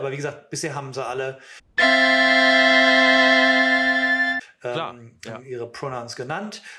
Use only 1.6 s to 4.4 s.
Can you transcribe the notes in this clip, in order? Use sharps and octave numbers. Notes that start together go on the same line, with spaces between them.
C4 C5 E5 F5 A6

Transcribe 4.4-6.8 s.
ähm, ja. ihre Pronouns genannt.